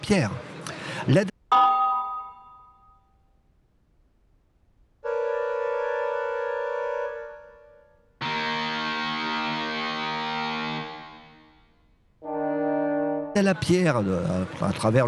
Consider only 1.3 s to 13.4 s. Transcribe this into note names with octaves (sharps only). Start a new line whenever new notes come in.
G5 B5 D#6
A#4 B4 C#5 D5 A5
D#3 A#3
D#3 D4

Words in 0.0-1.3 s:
pierre. L'aide